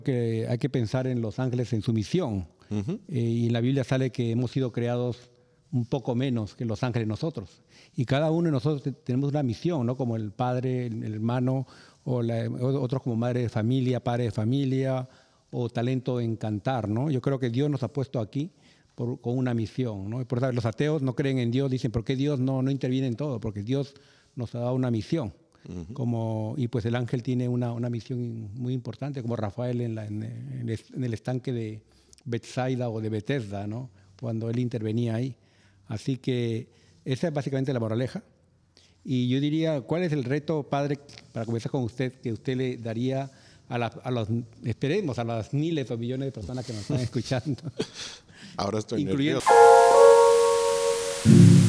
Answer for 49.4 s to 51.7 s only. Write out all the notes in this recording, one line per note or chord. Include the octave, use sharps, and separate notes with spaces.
A#4 C5 F5 G#5 A5 C6
A#4 C#5
A2 C#3 F3